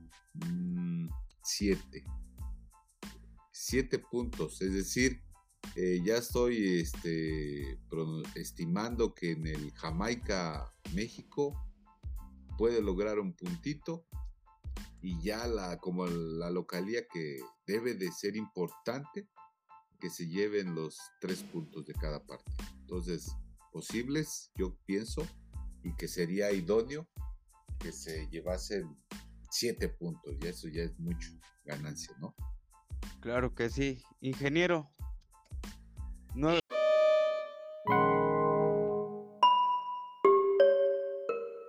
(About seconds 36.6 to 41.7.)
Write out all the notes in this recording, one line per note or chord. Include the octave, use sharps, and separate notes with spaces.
D5 D#5
A#1 D#3 G#3 C#4 F#5 B5 C6
B5
G4
C#5
A#4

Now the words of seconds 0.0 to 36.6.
mm, siete siete puntos, es decir, eh, ya estoy este, estimando que en el Jamaica, México, puede lograr un puntito y ya la, como la localía que debe de ser importante, que se lleven los tres puntos de cada parte. Entonces, posibles, yo pienso, y que sería idóneo que se llevasen siete puntos, y eso ya es mucho ganancia, ¿no? Claro que sí. Ingeniero, nueve